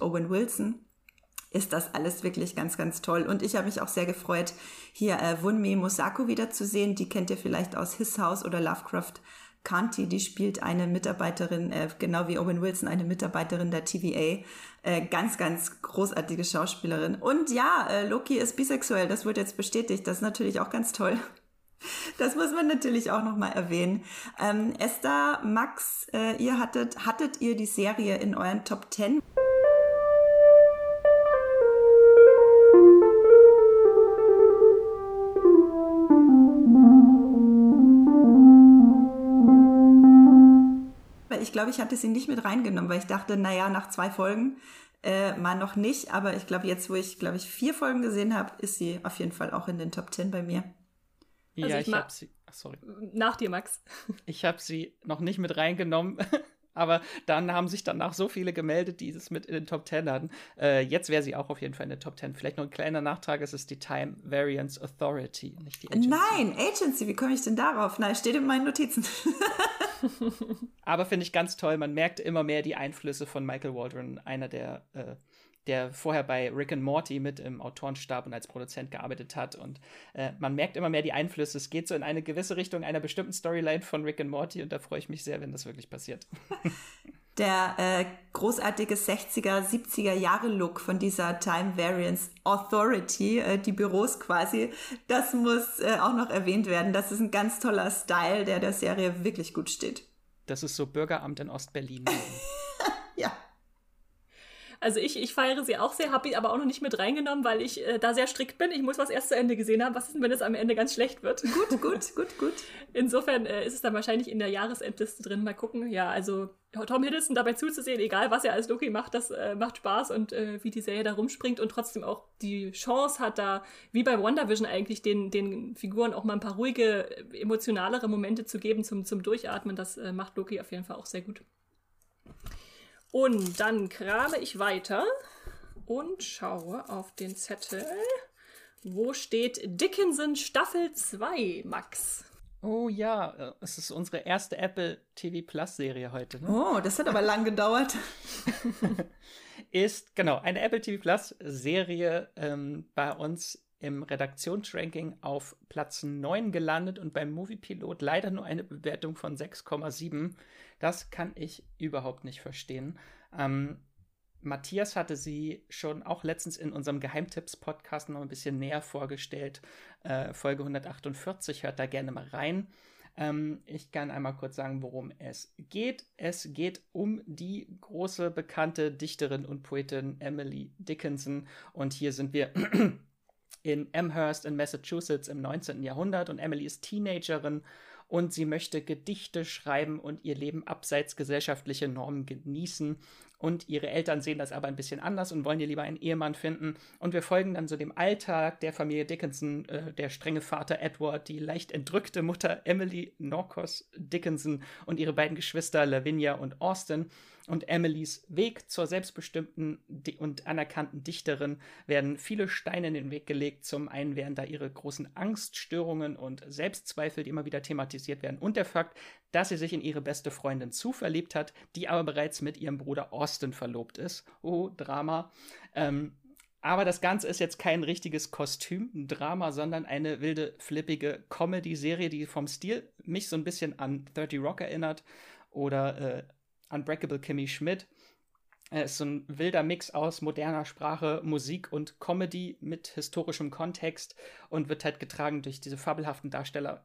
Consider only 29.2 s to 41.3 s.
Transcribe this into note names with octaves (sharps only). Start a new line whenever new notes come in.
C5
D5
D5
D5
C5
A#4
A#4
C5
A#4
F4
A4
A4
A#4
A4
G4
A4
G4
A4
G4
A4
G4
A4
G4
G4
F4
E4
D4
C4
D4
A#3
C4
A#3
C4
A#3
C4
A#3
C4
A#3
D4
C4
D4
A#3
C4
A#3
C4
A#3
C4
C4
D4
C4